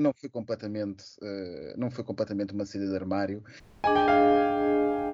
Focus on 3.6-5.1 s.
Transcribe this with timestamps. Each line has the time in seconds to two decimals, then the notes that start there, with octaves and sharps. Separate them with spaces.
3.84 D4 G#4 D#5 G#5
3.95 G5
4.08 F5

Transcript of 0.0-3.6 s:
não foi completamente eh, não foi completamente uma saída de armário,